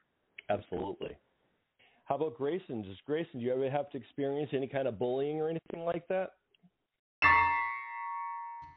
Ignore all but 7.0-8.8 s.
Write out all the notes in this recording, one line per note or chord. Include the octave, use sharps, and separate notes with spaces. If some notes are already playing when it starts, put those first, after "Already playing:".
A#5 C#6 A6 B6 C7 E7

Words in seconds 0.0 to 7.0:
Absolutely. How about Grayson? Does Grayson, do you ever have to experience any kind of bullying or anything like that?